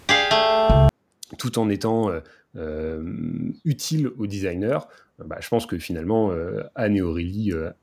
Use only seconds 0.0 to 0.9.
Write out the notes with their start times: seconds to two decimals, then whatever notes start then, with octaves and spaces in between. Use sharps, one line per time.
0.09 G4 G#4 F5
0.31 A3
0.69 C#2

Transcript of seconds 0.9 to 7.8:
tout en étant euh, euh, utile aux designers, bah, je pense que finalement, euh, Anne et Aurélie,